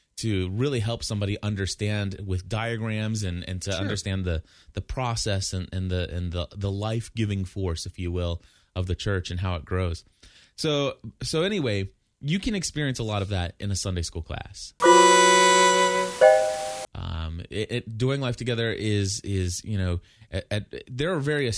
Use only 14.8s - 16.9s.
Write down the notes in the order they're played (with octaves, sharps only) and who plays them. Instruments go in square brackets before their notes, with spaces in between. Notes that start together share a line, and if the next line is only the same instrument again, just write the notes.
[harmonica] F#3 B4 [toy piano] F4 C5 D6
[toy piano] C5 D#5 G5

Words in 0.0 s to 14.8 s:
to really help somebody understand with diagrams and, and to understand the the process and, and the and the the life giving force, if you will, of the church and how it grows. So so anyway, you can experience a lot of that in a Sunday school class.